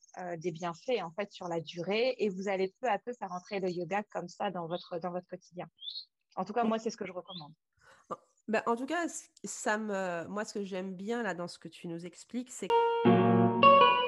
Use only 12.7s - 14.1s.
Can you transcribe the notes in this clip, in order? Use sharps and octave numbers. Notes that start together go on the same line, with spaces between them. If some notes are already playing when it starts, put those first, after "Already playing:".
Already playing: A#4
A#2 F#3 A#3
C#5
B4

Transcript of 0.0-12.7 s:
euh, des bienfaits en fait sur la durée et vous allez peu à peu faire entrer le yoga comme ça dans votre, dans votre quotidien. En tout cas, moi, c'est ce que je recommande. Ben, en tout cas, ça me, moi, ce que j'aime bien là dans ce que tu nous expliques, c'est